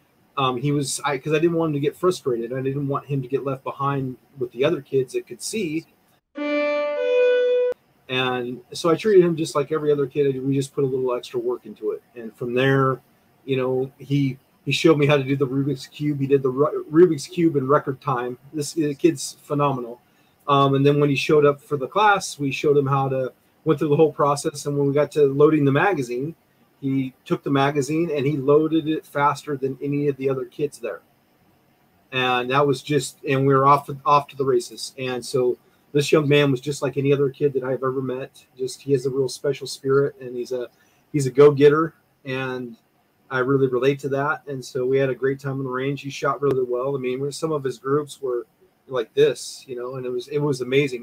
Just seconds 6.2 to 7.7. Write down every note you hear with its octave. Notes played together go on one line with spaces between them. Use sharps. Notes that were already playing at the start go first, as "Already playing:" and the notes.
D4
B4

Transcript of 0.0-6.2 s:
um, he was I because I didn't want him to get frustrated. I didn't want him to get left behind with the other kids that could see.